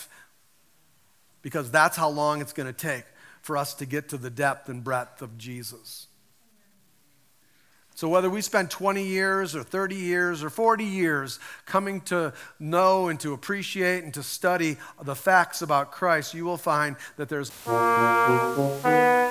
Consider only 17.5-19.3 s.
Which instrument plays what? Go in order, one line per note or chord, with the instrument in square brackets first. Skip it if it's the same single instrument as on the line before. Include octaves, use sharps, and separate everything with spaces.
[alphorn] A#2 [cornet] A#3
[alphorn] A#2
B2
C#3
[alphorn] D#3 [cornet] B3